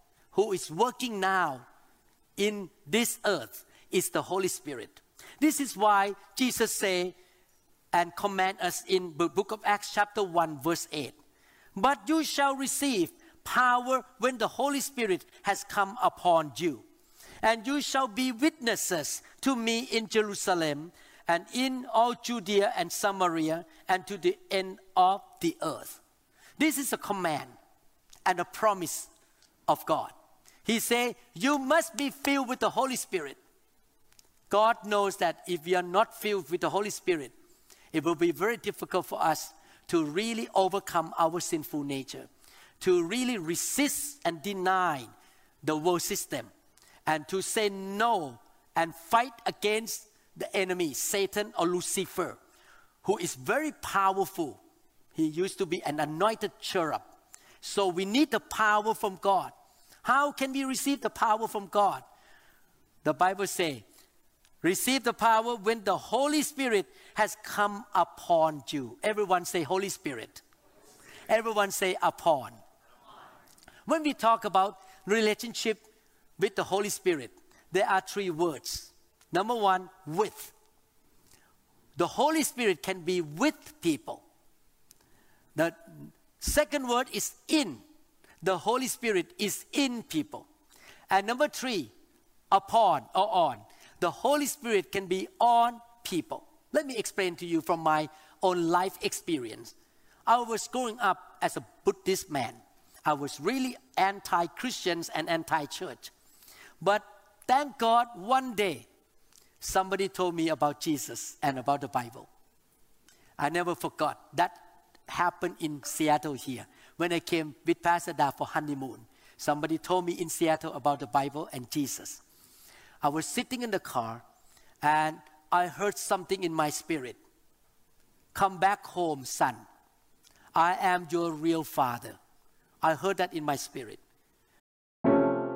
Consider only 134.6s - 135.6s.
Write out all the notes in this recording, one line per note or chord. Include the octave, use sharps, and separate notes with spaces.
C3 F3 A3 C#4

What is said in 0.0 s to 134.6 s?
who is working now in this earth, is the Holy Spirit. This is why Jesus say and command us in the book of Acts chapter 1 verse 8. But you shall receive power when the Holy Spirit has come upon you and you shall be witnesses to me in Jerusalem and in all Judea and Samaria and to the end of the earth. This is a command and a promise of God. He said, You must be filled with the Holy Spirit. God knows that if we are not filled with the Holy Spirit, it will be very difficult for us to really overcome our sinful nature, to really resist and deny the world system, and to say no and fight against the enemy, Satan or Lucifer, who is very powerful. He used to be an anointed cherub. So we need the power from God. How can we receive the power from God? The Bible says, receive the power when the Holy Spirit has come upon you. Everyone say Holy Spirit. Everyone say upon. When we talk about relationship with the Holy Spirit, there are three words. Number one, with. The Holy Spirit can be with people. The second word is in. The Holy Spirit is in people. And number three, upon or on. The Holy Spirit can be on people. Let me explain to you from my own life experience. I was growing up as a Buddhist man. I was really anti Christians and anti church. But thank God, one day, somebody told me about Jesus and about the Bible. I never forgot. That happened in Seattle here when I came with Pastor Da for honeymoon. Somebody told me in Seattle about the Bible and Jesus. I was sitting in the car and I heard something in my spirit. Come back home, son. I am your real father. I heard that in my spirit.